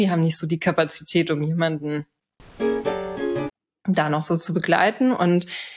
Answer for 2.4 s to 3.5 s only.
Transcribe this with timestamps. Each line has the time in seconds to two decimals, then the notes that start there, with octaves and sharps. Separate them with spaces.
2.59 A#3 C#4 E4 G#4 A#4
2.85 F#3 G4 A4 D5 D#5 F5
3.17 C#4 F4 G#4
3.35 C#3 D4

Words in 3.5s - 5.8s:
da noch so zu begleiten. Und